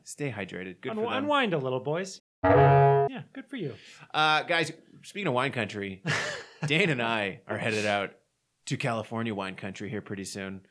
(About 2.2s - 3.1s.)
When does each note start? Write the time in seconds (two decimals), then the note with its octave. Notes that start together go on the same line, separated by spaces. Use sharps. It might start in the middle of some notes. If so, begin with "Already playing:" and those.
2.44 F#2
2.49 G2
2.54 C#3